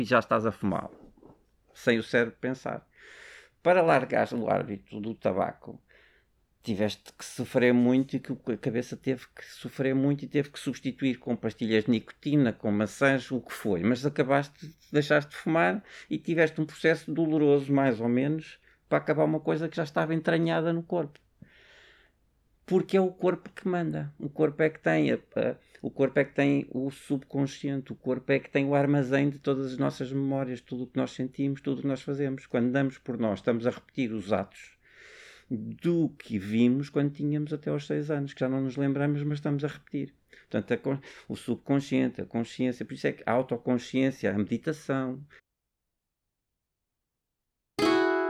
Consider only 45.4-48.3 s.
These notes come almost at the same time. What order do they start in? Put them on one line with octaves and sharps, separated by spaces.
G#4 E4 F#4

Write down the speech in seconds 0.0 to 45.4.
e já estás a fumá-lo, sem o cérebro pensar. Para largar o hábito do tabaco, tiveste que sofrer muito e que a cabeça teve que sofrer muito e teve que substituir com pastilhas de nicotina, com maçãs, o que foi. Mas acabaste, deixaste de fumar e tiveste um processo doloroso, mais ou menos, para acabar uma coisa que já estava entranhada no corpo. Porque é o corpo que manda. O corpo é que tem a, a, o corpo é que tem o subconsciente, o corpo é que tem o armazém de todas as nossas memórias, tudo o que nós sentimos, tudo o que nós fazemos. Quando damos por nós, estamos a repetir os atos do que vimos quando tínhamos até aos 6 anos, que já não nos lembramos, mas estamos a repetir. Portanto, a, o subconsciente, a consciência, por isso é que a autoconsciência, a meditação,